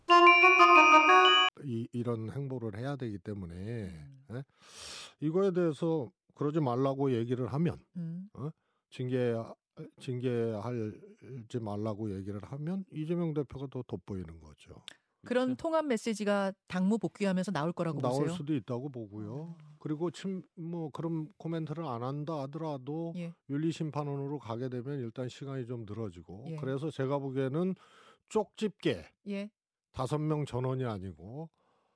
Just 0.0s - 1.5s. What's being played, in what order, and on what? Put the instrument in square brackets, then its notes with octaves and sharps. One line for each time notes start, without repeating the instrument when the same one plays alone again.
[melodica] F4 [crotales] F7
[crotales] D7
[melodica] F#4 [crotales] D#7
[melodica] F4 [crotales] D#6
[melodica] D#4 [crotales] D#7
[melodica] D#4 [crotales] D#6
[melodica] F#4 [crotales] G#6
[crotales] F#7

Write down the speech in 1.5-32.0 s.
이, 이런 행보를 해야 되기 때문에 음. 예? 이거에 대해서 그러지 말라고 얘기를 하면 음. 징계 징계하지 말라고 얘기를 하면 이재명 대표가 더 돋보이는 거죠. 그런 통합 메시지가 당무 복귀하면서 나올 거라고 나올 보세요. 수도 있다고 보고요. 그리고 침 뭐 그런 코멘트를 안 한다 하더라도 예. 윤리 심판원으로 가게 되면 일단 시간이 좀 늘어지고 예. 그래서 제가 보기에는 쪽집게 예. 다섯 명 전원이 아니고